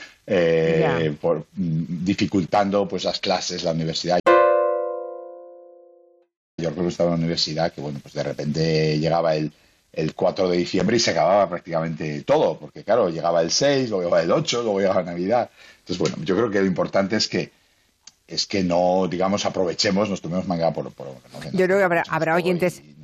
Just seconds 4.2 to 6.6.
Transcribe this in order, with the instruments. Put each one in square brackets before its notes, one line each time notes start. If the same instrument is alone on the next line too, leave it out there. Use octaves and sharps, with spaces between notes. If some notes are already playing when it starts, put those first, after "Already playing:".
[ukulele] F4 B4 C5 D5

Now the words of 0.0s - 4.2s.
eh, por, mm, dificultando pues las clases, la universidad.